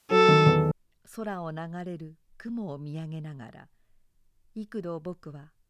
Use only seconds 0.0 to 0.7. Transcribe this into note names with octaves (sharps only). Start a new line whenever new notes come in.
F#3 A4
D#3
E2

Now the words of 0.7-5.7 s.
空を流れる雲を見上げながら幾度僕は